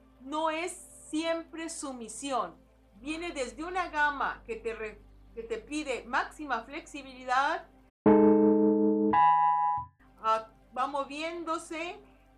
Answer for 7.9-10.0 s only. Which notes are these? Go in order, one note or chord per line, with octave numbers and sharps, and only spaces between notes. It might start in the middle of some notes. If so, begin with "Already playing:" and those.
G#3 D#4 A4
G#5 B5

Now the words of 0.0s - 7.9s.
no es siempre sumisión. Viene desde una gama que te, que te pide máxima flexibilidad,